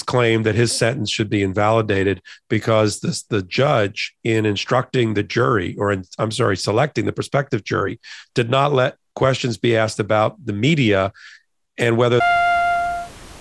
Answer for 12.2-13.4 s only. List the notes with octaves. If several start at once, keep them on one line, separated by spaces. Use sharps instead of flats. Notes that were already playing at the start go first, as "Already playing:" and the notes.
Already playing: F5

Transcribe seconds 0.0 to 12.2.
claimed that his sentence should be invalidated because this, the judge, in instructing the jury, or in, I'm sorry, selecting the prospective jury, did not let questions be asked about the media and whether